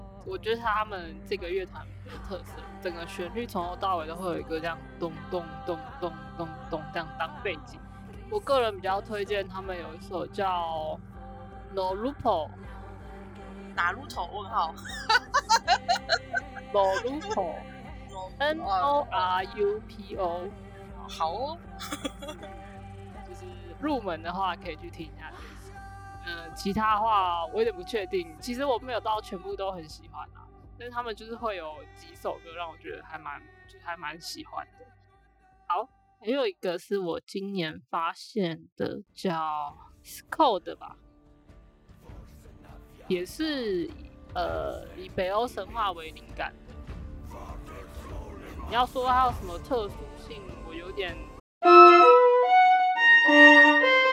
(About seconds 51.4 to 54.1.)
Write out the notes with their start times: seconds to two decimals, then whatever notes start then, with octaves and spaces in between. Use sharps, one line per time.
51.64 F4 E6
52.03 B4
52.45 F#5
52.97 A#5
53.27 D4 A#5
53.82 C5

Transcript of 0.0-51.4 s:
我觉得他们这个乐团的特色，整个旋律从头到尾都会有一个这样咚咚咚咚咚咚这样当背景。我个人比较推荐他们有一首叫《No Rupo》，哪路头？问号？No Rupo，N O R U P O，好哦，就是入门的话可以去听一下。嗯，其他的话我有点不确定。其实我没有到全部都很喜欢啊，但是他们就是会有几首歌让我觉得还蛮，就还蛮喜欢的。好，还有一个是我今年发现的，叫 Scode 吧，也是呃以北欧神话为灵感的。你要说它有什么特殊性，我有点